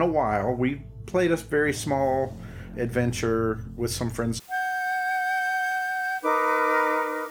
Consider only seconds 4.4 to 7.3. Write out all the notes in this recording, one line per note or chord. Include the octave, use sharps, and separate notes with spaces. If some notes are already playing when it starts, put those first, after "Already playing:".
F#5 G6
D#4 A#4 B4 D6